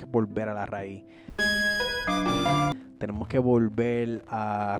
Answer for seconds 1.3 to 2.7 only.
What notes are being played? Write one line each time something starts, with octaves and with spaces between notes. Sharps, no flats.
G#3 G#6
B4
F#3 D4 F5 D6
A#2 C#3 G5 D6
D3 D4 F5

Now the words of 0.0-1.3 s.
que volver a la raíz